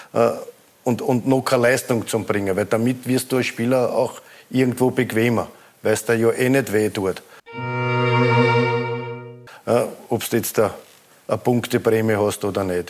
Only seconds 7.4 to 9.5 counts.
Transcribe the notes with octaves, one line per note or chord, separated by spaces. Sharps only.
B2 A#4